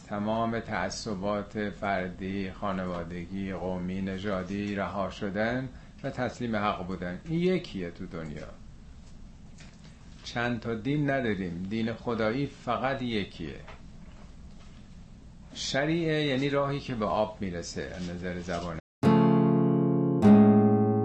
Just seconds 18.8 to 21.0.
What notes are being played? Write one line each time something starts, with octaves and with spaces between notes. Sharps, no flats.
C#3 F3 A3
A2 G#3 C#4